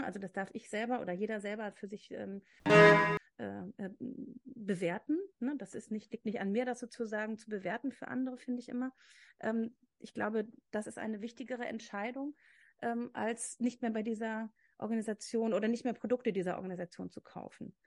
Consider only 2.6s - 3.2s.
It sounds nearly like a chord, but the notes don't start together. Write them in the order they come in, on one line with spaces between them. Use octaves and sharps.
G2 G#3 E3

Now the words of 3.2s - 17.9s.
äh, äh, bewerten. Ne? Das ist nicht, liegt nicht an mir, das sozusagen zu bewerten für andere, finde ich immer. Ähm, ich glaube, das ist eine wichtigere Entscheidung, ähm, als nicht mehr bei dieser Organisation oder nicht mehr Produkte dieser Organisation zu kaufen.